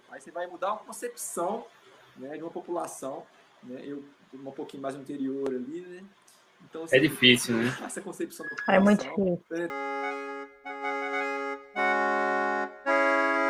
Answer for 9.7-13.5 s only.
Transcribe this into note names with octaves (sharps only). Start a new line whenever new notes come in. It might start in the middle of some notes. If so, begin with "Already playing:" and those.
Already playing: C#4 G#4
F#5
G#5
C#4 G#4 F#5
F#5
F#5
F#5
G#5
G#3 C#4 F#4 F#5
C#4 E4 G#4 C#5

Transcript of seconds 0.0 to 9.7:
Aí você vai mudar uma concepção né, de uma população, né, eu um pouquinho mais no interior ali, né? Então, assim, é difícil, né? Essa concepção da população, é muito difícil.